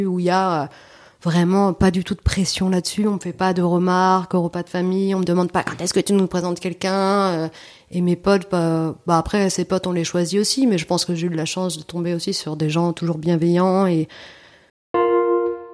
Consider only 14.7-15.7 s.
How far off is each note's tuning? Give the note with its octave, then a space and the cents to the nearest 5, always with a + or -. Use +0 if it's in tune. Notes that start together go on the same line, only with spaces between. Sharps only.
F4 +0 A#4 +5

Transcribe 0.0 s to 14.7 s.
où il y a euh, vraiment pas du tout de pression là-dessus. On me fait pas de remarques au repas de famille, on me demande pas quand est-ce que tu nous présentes quelqu'un. euh, et mes potes, bah, bah après, ces potes, on les choisit aussi, mais je pense que j'ai eu de la chance de tomber aussi sur des gens toujours bienveillants et